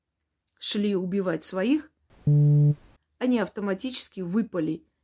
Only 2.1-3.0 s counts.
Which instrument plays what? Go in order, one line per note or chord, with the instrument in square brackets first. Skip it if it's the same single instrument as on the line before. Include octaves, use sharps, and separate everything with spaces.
[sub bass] D3